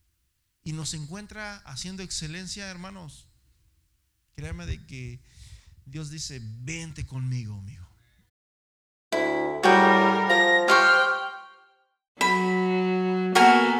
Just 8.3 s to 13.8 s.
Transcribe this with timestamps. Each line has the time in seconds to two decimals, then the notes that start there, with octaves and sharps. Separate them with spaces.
9.12 D2 E4
9.63 A2 G3 F#4 G#4 A#4 G5
10.29 F3 A#6
10.68 G4 C5 G5 C#6 F6
12.21 F#3 B5
13.35 A#3 B3 F#4 A4 A#4 G#5